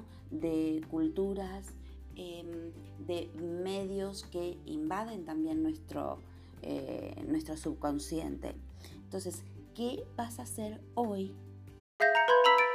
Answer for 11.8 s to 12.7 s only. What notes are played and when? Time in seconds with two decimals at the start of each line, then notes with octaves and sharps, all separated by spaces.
12.00 G#4 E5 F5 G6 A#6
12.15 A#5 G6 C#7
12.28 B4 B5 C6 G6 G#6
12.44 A#5 B5 E6 B6
12.58 A6 D7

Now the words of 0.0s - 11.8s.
De culturas, em, de medios que invaden también nuestro, eh, nuestro subconsciente. Entonces, ¿qué vas a hacer hoy